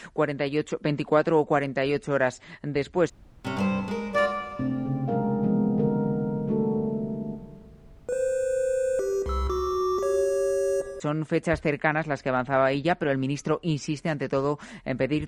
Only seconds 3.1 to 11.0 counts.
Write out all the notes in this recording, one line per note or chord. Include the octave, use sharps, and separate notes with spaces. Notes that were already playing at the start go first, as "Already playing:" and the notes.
C3 C#4
G2 A#4 C5
G#3 A#4
F4 F#4 D5
C3 A3 C4 D4
C#3
F#3 G#3 D4 G#4 A#4 F5
E3 F3 G#3 B3 C#4
D3 F3 F#4 A#4
G3 A3 D4 F#4 A4
B4 C5
G4
C2 E6
F#4 D6
G4 C#5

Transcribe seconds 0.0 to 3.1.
48, 24 o 48 horas después.